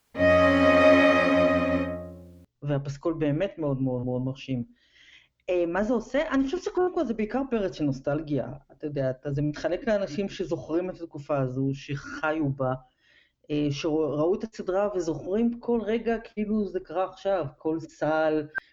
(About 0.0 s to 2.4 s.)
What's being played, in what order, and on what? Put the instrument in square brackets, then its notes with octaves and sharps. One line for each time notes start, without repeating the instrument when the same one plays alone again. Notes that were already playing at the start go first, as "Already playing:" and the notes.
[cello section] F2 C4 C#4 D#5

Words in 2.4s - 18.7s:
והפסקול באמת מאוד מאוד מאוד מרשים. אה, מה זה עושה? אני חושבת שקודם כל זה בעיקר פרץ של נוסטלגיה, אתה יודע, זה מתחלק לאנשים שזוכרים את התקופה הזו, שחיו בה, שראו את הסדרה וזוכרים כל רגע כאילו זה קרה עכשיו, כל סל,